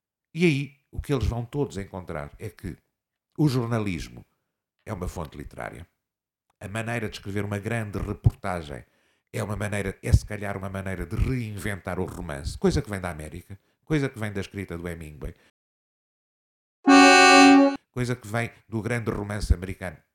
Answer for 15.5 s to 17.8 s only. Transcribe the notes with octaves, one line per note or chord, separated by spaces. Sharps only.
C#4 F#4 G4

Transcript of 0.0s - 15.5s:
E aí o que eles vão todos encontrar é que o jornalismo é uma fonte literária. A maneira de escrever uma grande reportagem é uma maneira, é se calhar uma maneira de reinventar o romance, coisa que vem da América, coisa que vem da escrita do Hemingway,